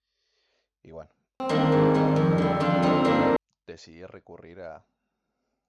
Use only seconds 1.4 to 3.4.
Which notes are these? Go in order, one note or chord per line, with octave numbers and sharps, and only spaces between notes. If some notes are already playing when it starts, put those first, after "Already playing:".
Already playing: C4
D#3 G3 A#3 D4
G#2
D#3 G3
F2
D3 G3
F2 D4 F4
D3 G3 C4 D#4
G2 A#3 D4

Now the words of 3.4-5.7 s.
decidí recurrir a